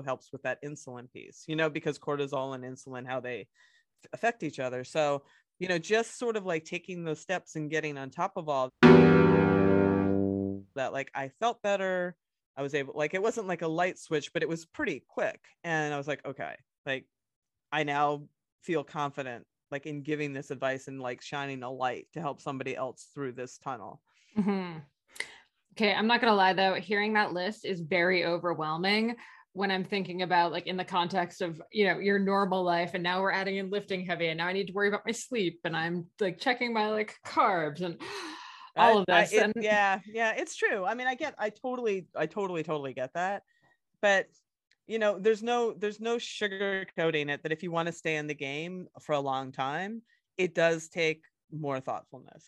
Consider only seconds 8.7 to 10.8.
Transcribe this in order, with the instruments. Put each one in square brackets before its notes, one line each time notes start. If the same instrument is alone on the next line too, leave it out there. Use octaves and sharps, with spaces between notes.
[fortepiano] E2 G3 [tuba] G2 [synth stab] A#3 B3 F#4